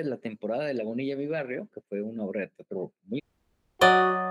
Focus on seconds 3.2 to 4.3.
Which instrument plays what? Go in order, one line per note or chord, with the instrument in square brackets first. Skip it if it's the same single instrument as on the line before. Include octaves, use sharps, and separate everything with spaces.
[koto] F#3 D5 D#5 [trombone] F#4